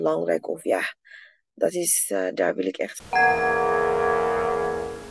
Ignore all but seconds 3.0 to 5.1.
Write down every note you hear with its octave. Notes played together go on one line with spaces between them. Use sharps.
E2 C#3 A#3 F#5 G#6